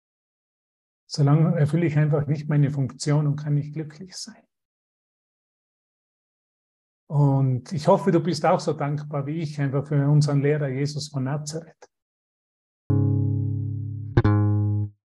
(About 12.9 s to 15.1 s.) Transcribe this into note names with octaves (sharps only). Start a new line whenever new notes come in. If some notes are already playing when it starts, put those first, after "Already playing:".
Already playing: G#2 C#3
A#2
G#2